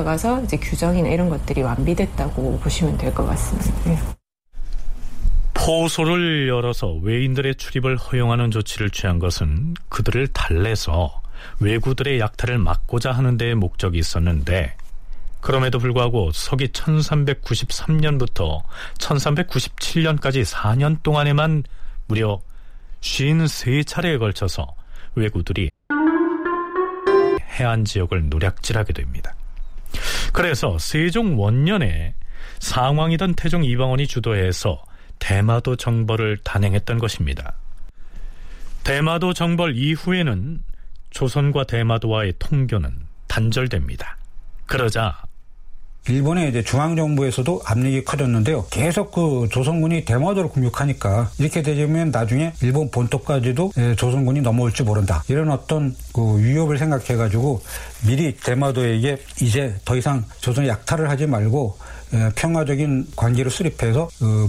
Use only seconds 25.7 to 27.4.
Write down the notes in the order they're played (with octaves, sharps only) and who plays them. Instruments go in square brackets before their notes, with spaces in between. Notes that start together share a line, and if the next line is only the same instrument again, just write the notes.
[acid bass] D4
D#4
E4
F4
F4
F#4
[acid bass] F4 [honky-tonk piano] G4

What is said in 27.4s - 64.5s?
해안 지역을 노략질하게 됩니다. 그래서 세종 원년에 상왕이던 태종 이방원이 주도해서 대마도 정벌을 단행했던 것입니다. 대마도 정벌 이후에는 조선과 대마도와의 통교는 단절됩니다. 그러자 일본의 이제 중앙정부에서도 압력이 커졌는데요. 계속 그 조선군이 대마도를 공격하니까 이렇게 되면 나중에 일본 본토까지도 예, 조선군이 넘어올지 모른다. 이런 어떤 그 위협을 생각해가지고 미리 대마도에게 이제 더 이상 조선 약탈을 하지 말고 예, 평화적인 관계를 수립해서 어,